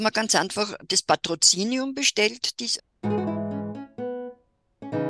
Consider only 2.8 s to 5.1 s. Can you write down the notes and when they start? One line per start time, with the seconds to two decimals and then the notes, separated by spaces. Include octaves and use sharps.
3.03 G#2 E3 G#3 F#4
3.10 G#4
3.18 F#4
3.27 E4
3.51 C#4
3.75 C#4
3.98 B3
4.82 C#4
4.92 C#3 E3 D#4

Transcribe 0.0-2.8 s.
man ganz einfach das Patrozinium bestellt, äh,